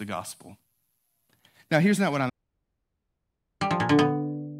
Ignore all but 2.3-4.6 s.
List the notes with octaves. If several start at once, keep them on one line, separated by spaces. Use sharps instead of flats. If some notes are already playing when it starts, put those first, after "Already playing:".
G3
F3
A#2
D3
B3